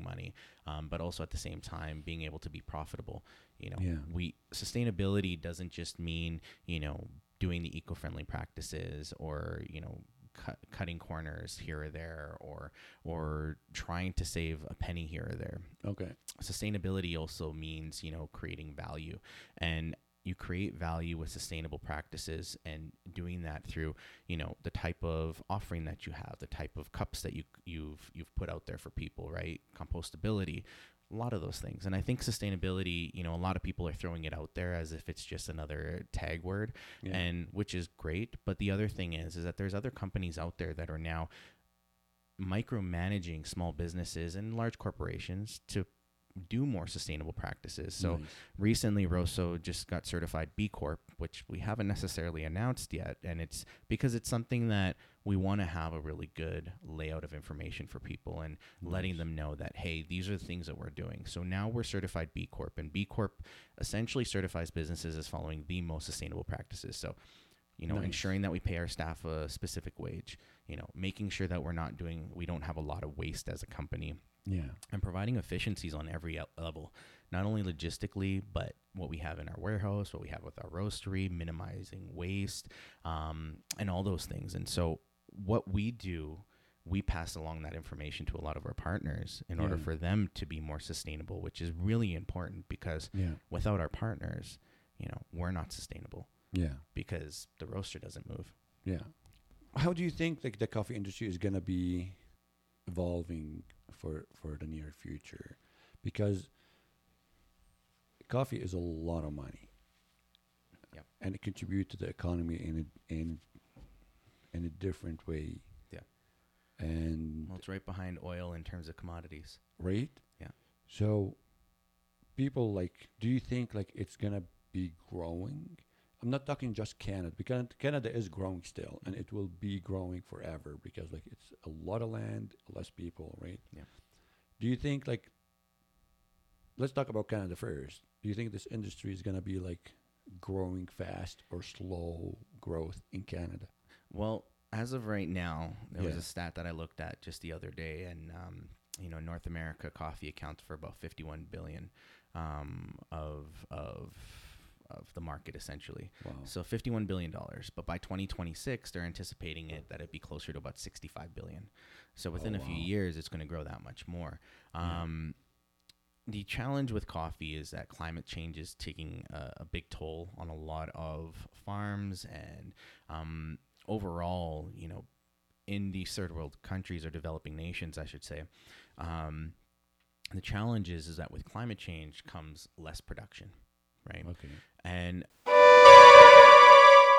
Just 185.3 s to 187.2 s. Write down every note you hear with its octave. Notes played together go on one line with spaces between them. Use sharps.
B4 D5
C#5 B5 D6